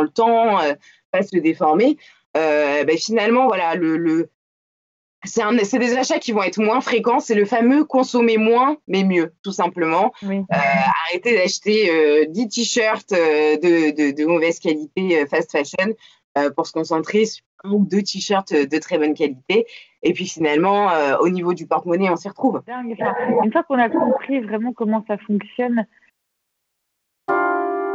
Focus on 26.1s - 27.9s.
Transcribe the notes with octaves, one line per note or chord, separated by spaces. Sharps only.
D4 E4 F4 G4